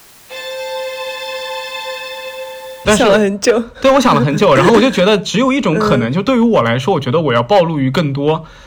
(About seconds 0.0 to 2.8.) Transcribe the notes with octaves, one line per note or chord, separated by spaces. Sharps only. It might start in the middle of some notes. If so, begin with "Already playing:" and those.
C5 A5 A6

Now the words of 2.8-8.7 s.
但是想了很久， 对我想了很久， 然后我就觉得只有一种可能，就对于我来说，我觉得我要暴露于更多